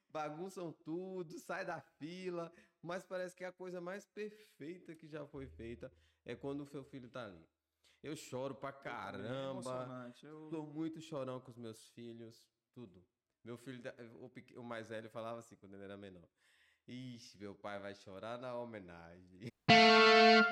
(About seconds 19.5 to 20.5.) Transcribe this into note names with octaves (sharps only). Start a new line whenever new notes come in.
A3 F5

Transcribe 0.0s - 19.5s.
bagunçam tudo, sai da fila, mas parece que a coisa mais perfeita que já foi feita é quando o seu filho tá ali. Eu choro pra caramba. É eu... Sou muito chorão com os meus filhos, tudo. Meu filho, o, o mais velho, falava assim quando ele era menor. Ixi, meu pai vai chorar na homenagem.